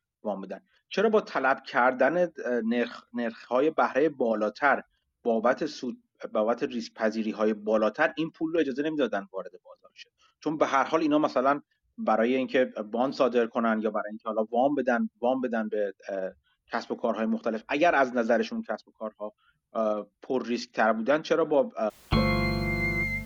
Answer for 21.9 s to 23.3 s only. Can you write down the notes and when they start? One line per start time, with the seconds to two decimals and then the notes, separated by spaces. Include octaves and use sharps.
22.12 G1 E3 A3 F4 C5 C#6 C7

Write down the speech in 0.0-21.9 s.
وام بدن. چرا با طلب کردن نرخ های بهره بالاتر بابت سود بابت ریسک پذیری های بالاتر این پول رو اجازه نمی‌دادن وارد بازار شه چون به هر حال اینا مثلا برای اینکه bond صادر کنن یا برای اینکه حالا وام بدن وام بدن به کسب و کارهای مختلف. اگر از نظرشون کسب و کارها پر ریسک تر بودن چرا با